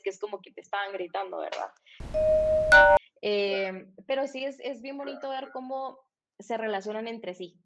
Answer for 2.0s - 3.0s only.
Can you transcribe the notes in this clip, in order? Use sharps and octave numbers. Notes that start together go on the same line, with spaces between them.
D#5
D5 G5 A#5 F#6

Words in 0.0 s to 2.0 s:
que es como que te estaban gritando, ¿verdad?